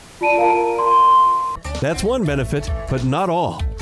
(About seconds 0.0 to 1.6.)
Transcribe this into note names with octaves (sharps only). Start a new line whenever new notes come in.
F4 D5 A5 D7 D#7
A#4 F5 A#5
C6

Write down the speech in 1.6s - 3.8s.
That's one benefit, but not all.